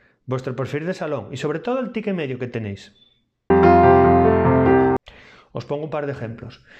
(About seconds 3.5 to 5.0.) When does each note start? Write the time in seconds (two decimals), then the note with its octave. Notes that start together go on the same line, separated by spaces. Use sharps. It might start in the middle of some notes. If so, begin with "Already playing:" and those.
Already playing: F2 G3 G4
3.63 F2 F4
3.83 C3 G4
4.04 F2
4.25 A3
4.45 C3
4.66 C2 G4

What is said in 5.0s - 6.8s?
Os pongo un par de ejemplos.